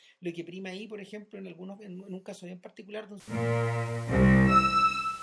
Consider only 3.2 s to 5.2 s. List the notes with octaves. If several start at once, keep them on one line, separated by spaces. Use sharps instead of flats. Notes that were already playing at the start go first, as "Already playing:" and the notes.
A#2
C2
E6